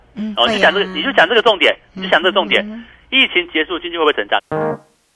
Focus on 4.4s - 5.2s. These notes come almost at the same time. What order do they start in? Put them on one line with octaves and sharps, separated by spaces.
D#3 G#3 A#3